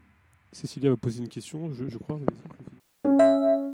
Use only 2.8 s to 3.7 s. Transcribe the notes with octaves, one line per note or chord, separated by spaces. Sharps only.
C#4
E5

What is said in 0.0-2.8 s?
Cécilia va poser une question, je, crois.